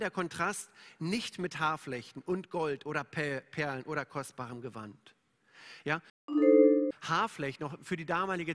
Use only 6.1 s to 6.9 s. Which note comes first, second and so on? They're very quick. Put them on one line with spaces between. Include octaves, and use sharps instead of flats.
D4 D#4 A4 C5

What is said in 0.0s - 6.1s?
der Kontrast nicht mit Haarflechten und Gold oder Perlen oder kostbarem Gewand. Ja,